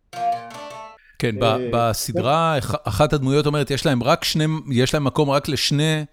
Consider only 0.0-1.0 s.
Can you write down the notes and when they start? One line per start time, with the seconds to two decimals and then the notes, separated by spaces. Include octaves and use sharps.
0.13 F3 A#3
0.32 A#2
0.50 A3 D4
0.70 A3